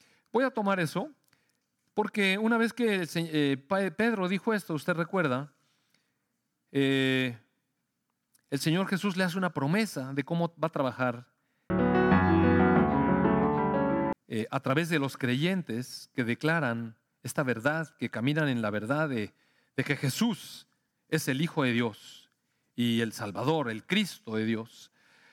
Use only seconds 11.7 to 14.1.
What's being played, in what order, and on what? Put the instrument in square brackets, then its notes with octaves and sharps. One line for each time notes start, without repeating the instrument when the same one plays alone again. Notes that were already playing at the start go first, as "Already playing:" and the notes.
Already playing: [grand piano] D2 A2 F#3
B3
F#4
F#2
E3
B3
F#2
D2
C#3
F#3
A3
D3
G3
C#4
E4